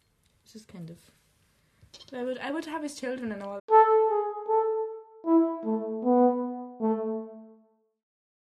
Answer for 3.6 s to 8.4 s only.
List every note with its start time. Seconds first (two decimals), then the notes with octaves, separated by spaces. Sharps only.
3.71 A4
4.09 G#4
4.48 A4
5.26 E4
5.64 A3
6.03 B3
6.81 A3